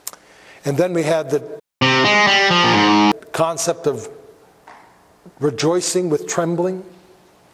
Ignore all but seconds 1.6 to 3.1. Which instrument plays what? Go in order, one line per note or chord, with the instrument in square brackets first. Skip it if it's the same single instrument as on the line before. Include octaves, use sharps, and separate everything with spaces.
[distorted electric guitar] C3
G#3
G3
F3
A#2
G#2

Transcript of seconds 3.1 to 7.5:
concept of rejoicing with trembling.